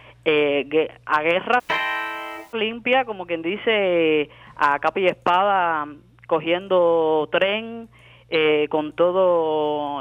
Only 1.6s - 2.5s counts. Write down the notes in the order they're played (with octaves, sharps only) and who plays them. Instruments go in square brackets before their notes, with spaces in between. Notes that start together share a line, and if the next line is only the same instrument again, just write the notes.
[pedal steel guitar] E4 A4 D#5 G5 C6